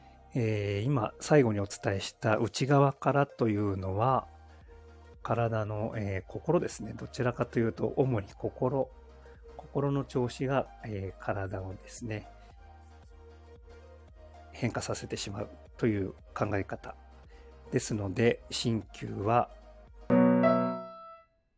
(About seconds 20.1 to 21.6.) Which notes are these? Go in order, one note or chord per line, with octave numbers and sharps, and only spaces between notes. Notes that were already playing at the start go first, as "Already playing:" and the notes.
Already playing: B2 F#3 B3
E5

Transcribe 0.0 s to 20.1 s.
えー、今最後にお伝えした内側からというのは体の、えー、心ですね。どちらかというと主に心、心の調子が、えー、体をですね、変化させてしまうという考え方。ですので、鍼灸は